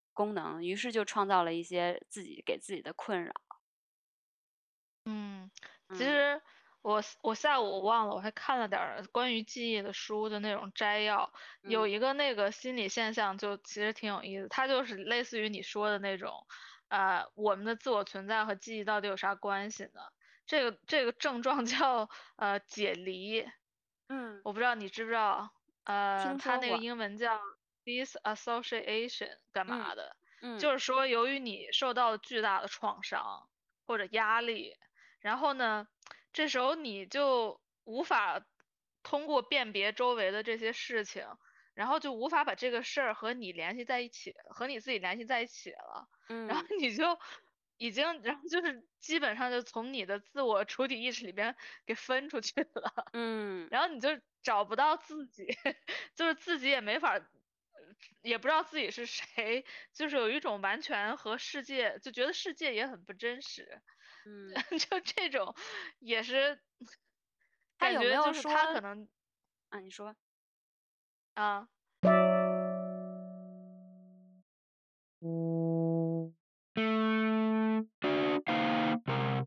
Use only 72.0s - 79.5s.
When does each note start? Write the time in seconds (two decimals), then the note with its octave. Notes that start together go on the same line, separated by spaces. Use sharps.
72.03 F#3 D5 E5
75.24 E3
76.77 A3
78.04 D4 F#4 D5
78.48 A#3 D#4 C5 F5
79.08 C3 A#4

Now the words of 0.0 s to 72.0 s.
功能，于是就创造了一些自己给自己的困扰。嗯，嗯其实我我下午我忘了，我还看了点儿关于记忆的书的那种摘要，有嗯一个那个心理现象就其实挺有意思，它就是类似于你说的那种，呃，我们的自我存在和记忆到底有啥关系呢？这个这个症状 叫呃解离，嗯我不知道你知不知道，呃，听它那个英文叫 disassociation 干嘛的？嗯就是说，由于你受到了巨大的创伤或者压力，然后呢，这时候你就无法通过辨别周围的这些事情，然后就无法把这个事儿和你联系在一起，和你自己联系在一起了，然后嗯你就已经，然后就是基本上就从你的自我主体意识里边给分出去了。嗯然后你就找不到自己，就是自己也没法也不知道自己是谁，就是有一种完全和世界就觉得世界也很不真实，嗯， 就这种也是他有没有感觉就是他可能啊？你说，啊，